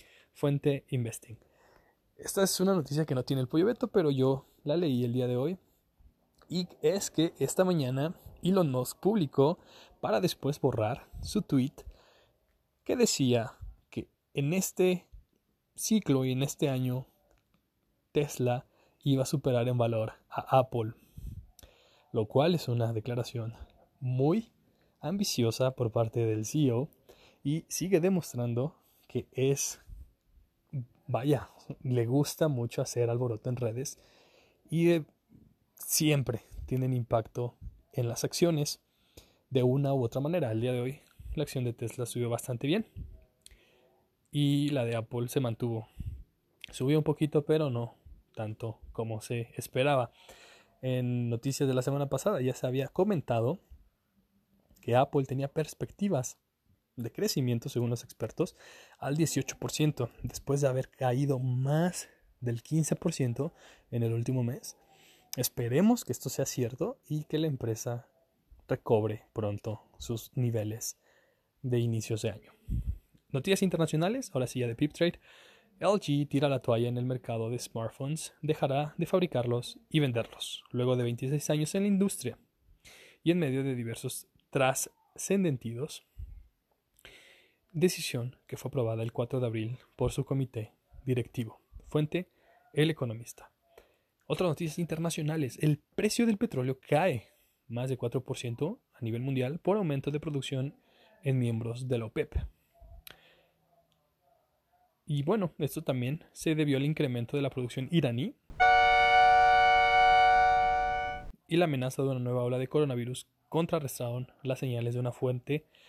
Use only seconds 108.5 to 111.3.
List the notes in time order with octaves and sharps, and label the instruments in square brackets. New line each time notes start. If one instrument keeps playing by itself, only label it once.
[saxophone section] A#4 D5 F#5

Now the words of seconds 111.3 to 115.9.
y la amenaza de una nueva ola de coronavirus contrarrestaron las señales de una fuerte